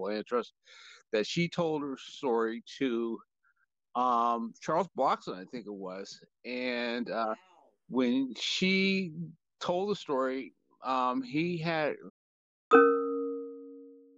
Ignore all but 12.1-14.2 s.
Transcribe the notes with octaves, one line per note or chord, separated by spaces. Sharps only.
C#4 A#4 D#6